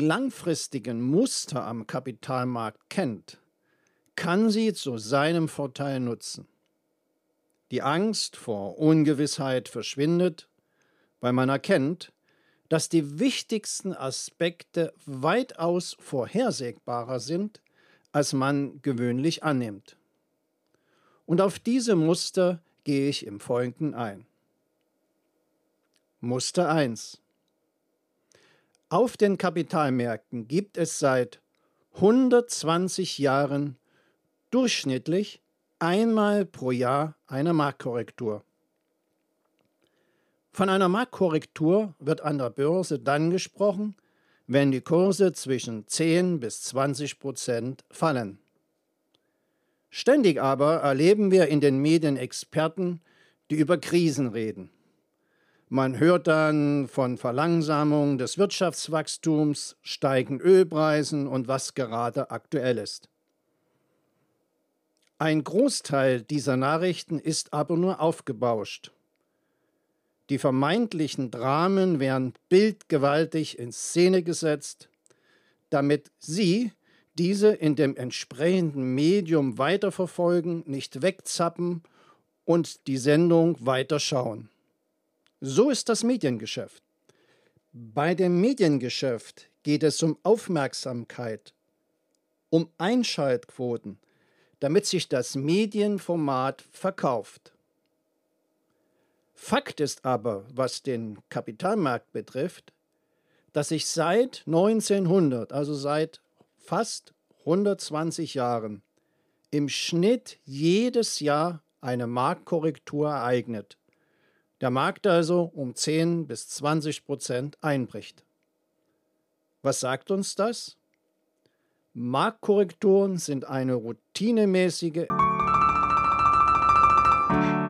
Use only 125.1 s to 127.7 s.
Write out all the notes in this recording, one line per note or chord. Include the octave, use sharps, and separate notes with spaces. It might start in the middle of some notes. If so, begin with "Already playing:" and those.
Already playing: D3 F#3 A3 D6
C#6
D6
E6
D6
E6
D6
E6
D6
E6
D6
E6
D6
E6
D6
E6
D6
E6
D6
E6
D6
E6
D6
E6
D6
E6
D6
D3 F#3 A3